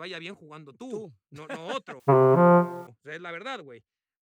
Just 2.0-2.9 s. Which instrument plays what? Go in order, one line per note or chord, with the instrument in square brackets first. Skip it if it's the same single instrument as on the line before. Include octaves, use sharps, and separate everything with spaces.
[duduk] C#3
C3
F3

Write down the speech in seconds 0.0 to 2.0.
vaya bien jugando tú, Tú. No, no otro.